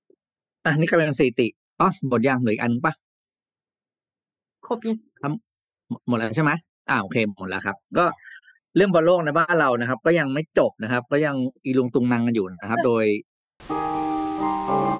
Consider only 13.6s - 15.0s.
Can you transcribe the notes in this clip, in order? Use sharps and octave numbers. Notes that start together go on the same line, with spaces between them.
D#3 G4 G#4
D6
G3 D#4 C6
C#3 G3 A3 C5
A2 C5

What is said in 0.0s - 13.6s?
อะนี่ก็เป็นสถิติอ๋อหมดยังเหลืออีกอันปะครบยังทำหมดแล้วใช่ไหมอ่าโอเคหมดแล้วครับ ก็เรื่องบอลโลกในบ้านเรานะครับ ก็ยังไม่จบนะครับ ก็ยังอีลุงตุงนังกันอยู่นะครับ โดย